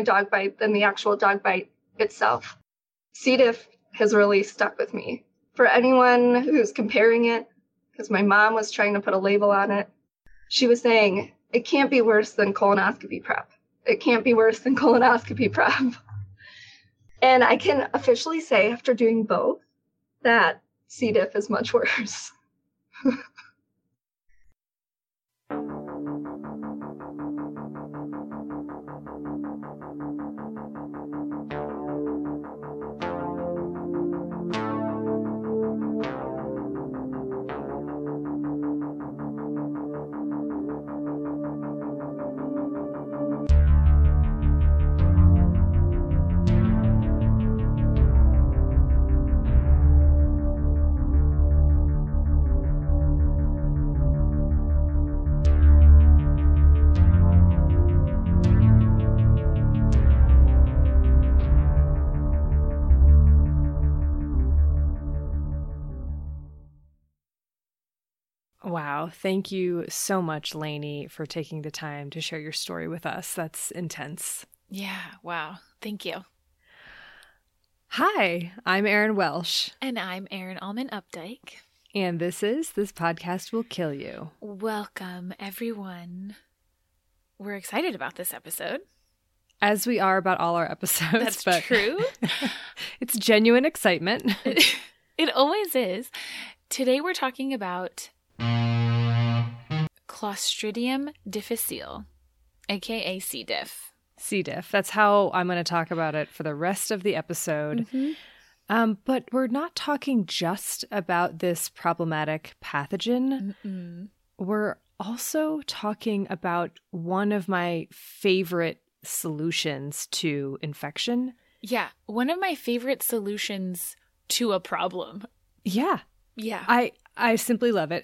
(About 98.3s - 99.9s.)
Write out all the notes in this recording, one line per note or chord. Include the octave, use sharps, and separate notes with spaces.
A#2
D#3